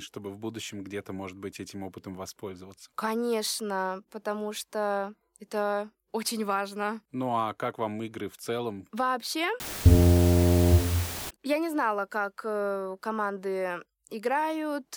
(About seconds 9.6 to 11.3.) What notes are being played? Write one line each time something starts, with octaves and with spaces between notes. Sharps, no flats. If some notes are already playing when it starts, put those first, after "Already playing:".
F2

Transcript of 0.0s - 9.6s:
чтобы в будущем где-то, может быть, этим опытом воспользоваться? Конечно, потому что это очень важно. Ну а как вам игры в целом? Вообще,